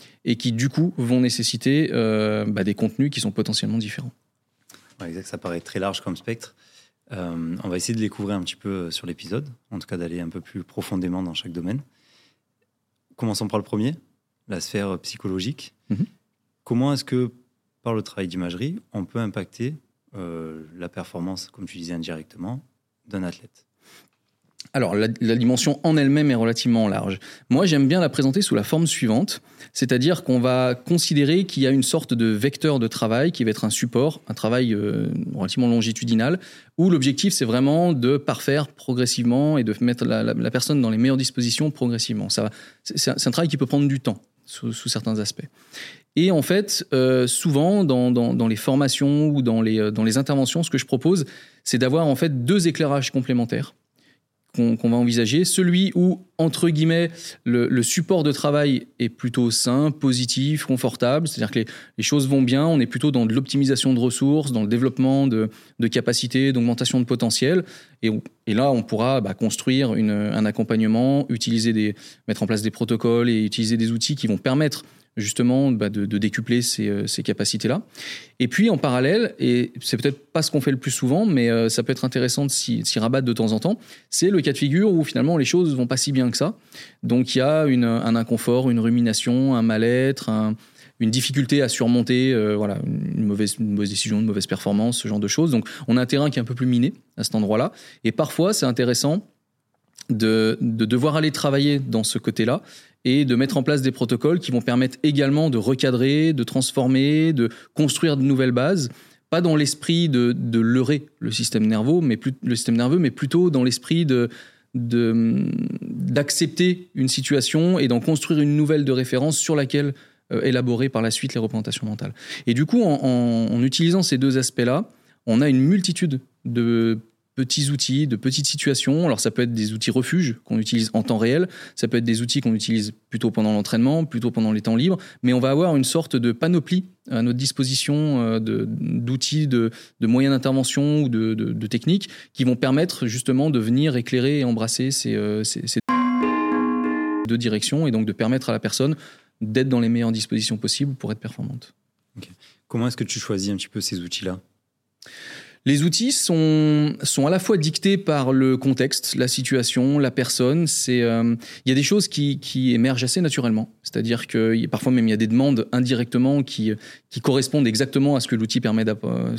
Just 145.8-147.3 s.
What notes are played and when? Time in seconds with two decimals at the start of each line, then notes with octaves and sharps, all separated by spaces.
145.89 B3 C6
146.21 D#4 G#4
146.52 B3
146.84 D#4 G#4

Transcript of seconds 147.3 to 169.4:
deux directions et donc de permettre à la personne d'être dans les meilleures dispositions possibles pour être performante. Comment est-ce que tu choisis un petit peu ces outils-là? Les outils sont, sont à la fois dictés par le contexte, la situation, la personne. C'est, euh, il y a des choses qui, qui émergent assez naturellement. C'est-à-dire que parfois même il y a des demandes indirectement qui, qui correspondent exactement à ce que l'outil permet